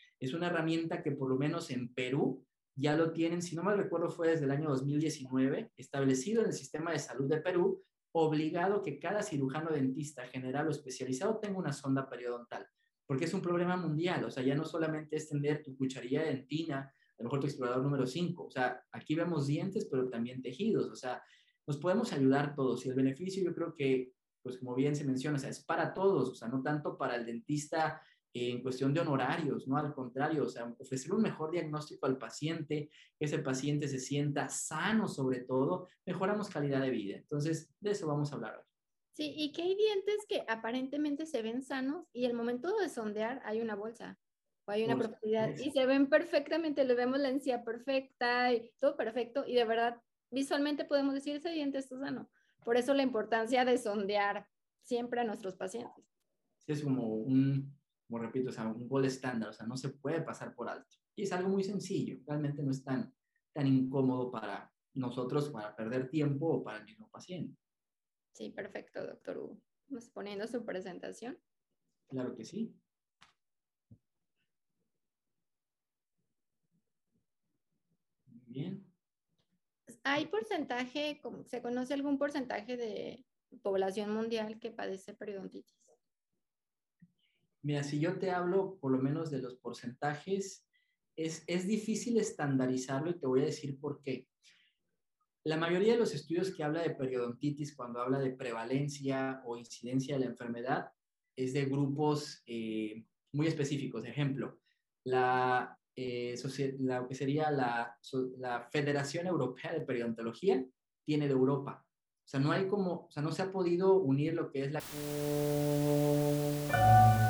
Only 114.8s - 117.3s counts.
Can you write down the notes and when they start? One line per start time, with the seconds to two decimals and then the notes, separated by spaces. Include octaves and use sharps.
114.91 D3
116.69 A#1 A2 D5 F#5